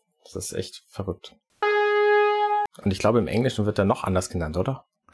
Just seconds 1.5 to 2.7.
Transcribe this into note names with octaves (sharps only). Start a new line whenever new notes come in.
G#4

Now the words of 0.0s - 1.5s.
Das ist echt verrückt.